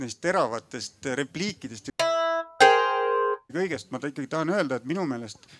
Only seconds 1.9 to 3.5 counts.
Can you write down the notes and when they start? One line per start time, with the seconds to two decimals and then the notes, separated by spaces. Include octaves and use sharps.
1.99 E4
2.60 G#4 A#4 C5 G5